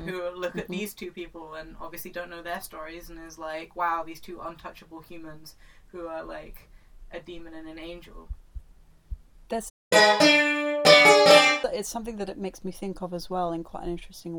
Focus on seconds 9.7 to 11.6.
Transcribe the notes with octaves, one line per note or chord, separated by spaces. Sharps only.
G#3 B4
D4
B3 D5
G#4
C4 D4 D5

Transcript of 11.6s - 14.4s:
it's something that it makes me think of as well in quite an interesting